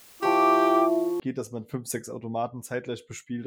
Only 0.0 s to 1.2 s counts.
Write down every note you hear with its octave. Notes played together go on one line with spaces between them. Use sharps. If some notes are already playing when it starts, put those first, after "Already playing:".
F3 E4 G4 G5 C#6 D6